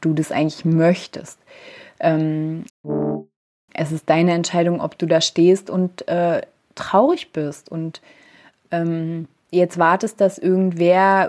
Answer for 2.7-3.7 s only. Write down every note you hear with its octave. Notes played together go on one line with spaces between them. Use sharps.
D3 A3 D#4 G4